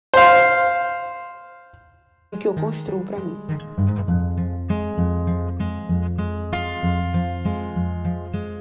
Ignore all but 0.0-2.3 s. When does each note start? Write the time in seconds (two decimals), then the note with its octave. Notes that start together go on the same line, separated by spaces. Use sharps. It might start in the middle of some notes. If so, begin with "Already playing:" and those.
0.14 C5 F5